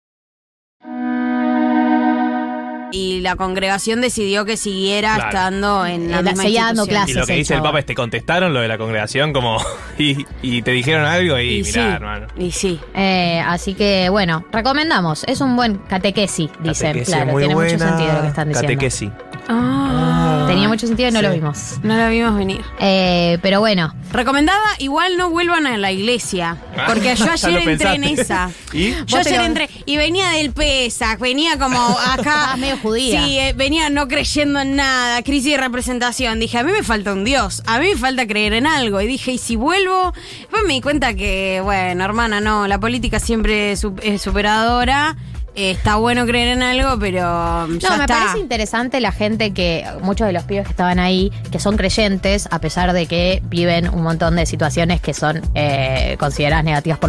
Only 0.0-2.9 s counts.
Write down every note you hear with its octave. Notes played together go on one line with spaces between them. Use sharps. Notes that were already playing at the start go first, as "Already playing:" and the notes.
B3 D#4